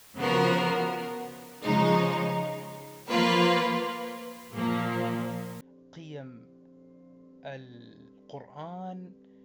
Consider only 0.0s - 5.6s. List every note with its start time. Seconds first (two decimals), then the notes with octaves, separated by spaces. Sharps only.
0.18 C#3 F3 B3 F#4 A#4
1.63 C#3 F3 G#3 D#4
3.09 F3 A#3 F4 B4
4.53 A#2 F3 A#3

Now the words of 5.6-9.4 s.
قيم القرآن